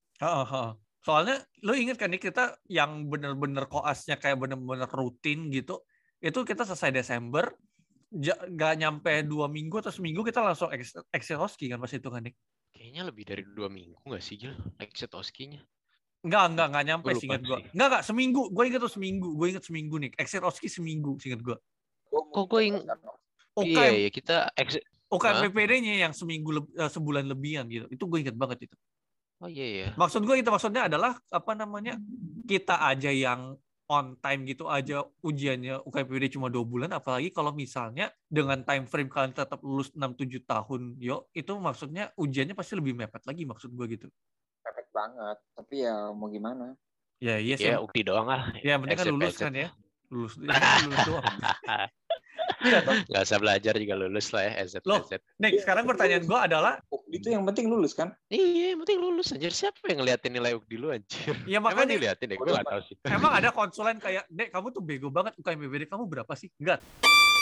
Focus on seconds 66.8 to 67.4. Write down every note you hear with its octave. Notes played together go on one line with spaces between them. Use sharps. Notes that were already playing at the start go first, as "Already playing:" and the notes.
D6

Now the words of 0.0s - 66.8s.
heeh. Soalnya lu inget kan nih kita yang bener-bener koasnya kayak bener-bener rutin gitu, itu kita selesai Desember, nggak nyampe dua minggu atau seminggu kita langsung ex- Exceloski kan pas itu kan nih. Kayaknya lebih dari dua minggu nggak sih Gil? Exit Oski-nya. Enggak, enggak, enggak nyampe Gua lupa singkat gue. sih. Enggak, enggak, seminggu. Gue inget tuh seminggu. Gue inget seminggu nih. Exit Oski seminggu, singkat gue. Kok gue ing- UKM, Iya, iya kita exit. Hah? PPD-nya yang seminggu eh, sebulan lebihan gitu. Itu gue inget banget itu. Oh iya iya. Maksud gue itu maksudnya adalah apa namanya? Kita aja yang on time gitu aja ujiannya UKM PPD cuma dua bulan apalagi kalau misalnya dengan time frame kalian tetap lulus 6-7 tahun yo itu maksudnya ujiannya pasti lebih mepet lagi maksud gue gitu Perfect banget. Tapi ya mau gimana? ya iya sih Ya ukti doang lah. ya yang penting kan lulus kan ya lulus, ya, lulus doang. Gak usah belajar juga lulus lah ya SZ. Loh. SZ. Nick sekarang pertanyaan gue adalah Ukdi itu yang penting lulus kan? Iya, yang penting lulus anjir. Siapa yang ngeliatin nilai ukti lu anjir? ya Emang makanya diliatin deh, gue gak tahu sih. emang ada konsulen kayak Dek kamu tuh bego banget UKM PPD kamu berapa sih enggak